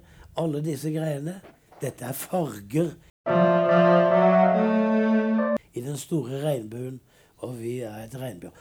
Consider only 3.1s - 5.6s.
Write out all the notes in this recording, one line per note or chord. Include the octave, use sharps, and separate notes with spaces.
F3 D5 E5
F3 D5 E5
F#3 D5 E5
E5 F#5
E5 F#5
D#5 F5
A3 C#5 D#5
C5 D5